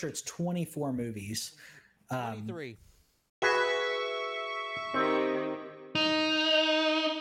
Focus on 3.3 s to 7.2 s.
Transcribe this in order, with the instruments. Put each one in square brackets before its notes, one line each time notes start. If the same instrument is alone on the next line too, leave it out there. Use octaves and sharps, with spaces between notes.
[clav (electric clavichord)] F#4 G#4 B4 [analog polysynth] E5 C#6
[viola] D#3 G4 [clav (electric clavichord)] C4
[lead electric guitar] D#4